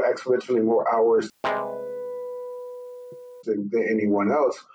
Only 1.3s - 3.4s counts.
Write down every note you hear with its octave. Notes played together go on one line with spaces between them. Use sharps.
C3 G3 G#3 B4